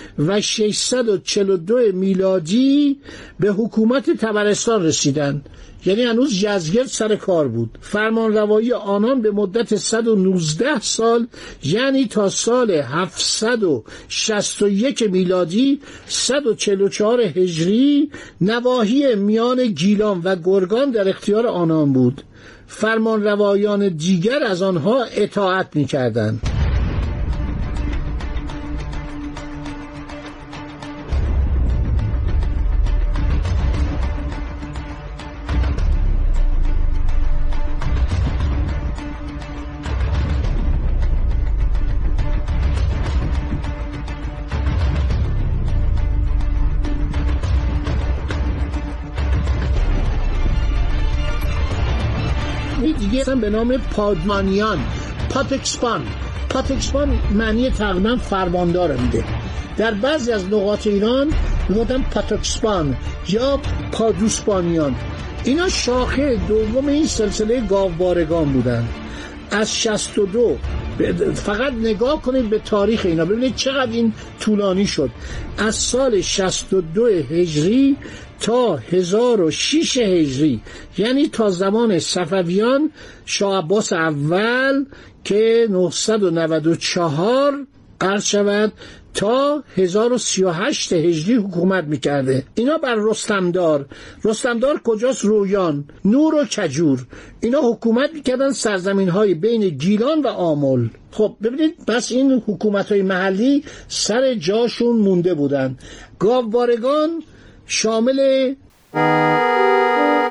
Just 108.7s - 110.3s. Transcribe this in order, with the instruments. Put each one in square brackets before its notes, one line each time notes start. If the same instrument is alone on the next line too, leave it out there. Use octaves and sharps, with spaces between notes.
[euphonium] D#3 [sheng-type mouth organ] B3 G#4 A#4
[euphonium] G4
D4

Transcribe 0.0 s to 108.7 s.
و 642 میلادی به حکومت تبرستان رسیدند. یعنی هنوز یزگرد سر کار بود فرمان روایی آنان به مدت 119 سال یعنی تا سال 761 میلادی 144 هجری نواحی میان گیلان و گرگان در اختیار آنان بود فرمان روایان دیگر از آنها اطاعت می کردن. دیگه به نام پادمانیان پاتکسپان. پاتکسپان معنی تقریبا فرماندار میده. در بعضی از نقاط ایران می‌گفتن پاتکسپان یا پادوسپانیان. اینا شاخه دوم این سلسله گاوبارگان بودن. از 62 فقط نگاه کنید به تاریخ اینا. ببینید چقدر این طولانی شد. از سال 62 هجری تا 1006 هجری. یعنی تا زمان صفویان شاه عباس اول که 994 قرض شود تا 1038 هجری حکومت می‌کرده. اینا بر رستمدار. رستمدار کجاست؟ رویان. نور و کجور. اینا حکومت می‌کردن سرزمین های بین گیلان و آمل. خب ببینید بس این حکومت های محلی سر جاشون مونده بودن. گاوبارگان شامل